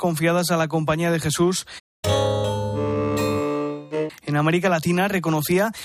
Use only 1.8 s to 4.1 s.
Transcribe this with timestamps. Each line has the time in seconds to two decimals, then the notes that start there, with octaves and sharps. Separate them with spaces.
2.04 D2 G#2 C#4 D#4
2.44 D4
2.74 D3
3.17 C5 A#5 D#6
3.92 D#3